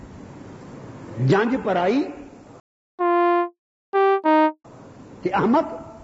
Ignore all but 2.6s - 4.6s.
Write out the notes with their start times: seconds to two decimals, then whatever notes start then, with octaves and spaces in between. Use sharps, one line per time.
3.00 F4
3.93 G4
4.25 D#4